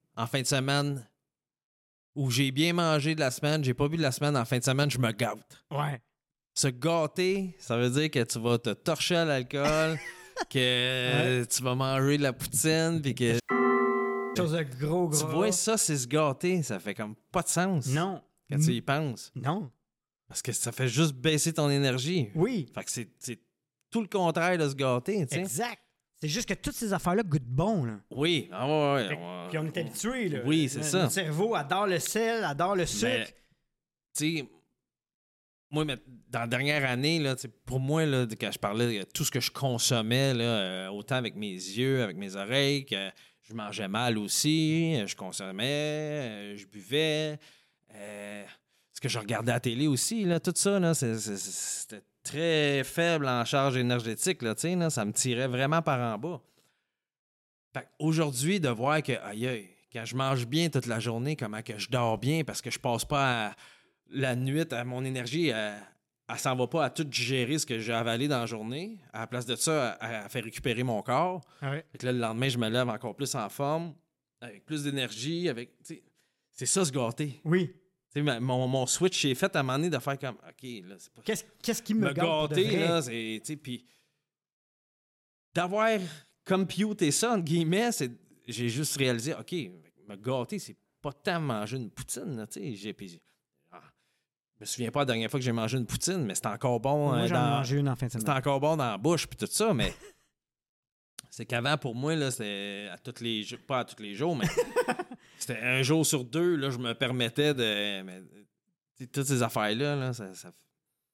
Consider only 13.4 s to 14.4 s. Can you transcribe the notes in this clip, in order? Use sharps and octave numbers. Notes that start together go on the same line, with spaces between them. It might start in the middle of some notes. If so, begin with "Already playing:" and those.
A#3 B3 G4 C6 E6 B6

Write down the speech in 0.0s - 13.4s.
en fin de semaine. Ou j'ai bien mangé de la semaine, j'ai pas bu de la semaine en fin de semaine, je me gâte. Ouais. Se gâter, ça veut dire que tu vas te torcher à l'alcool, que tu vas manger de la poutine, puis Quelque que.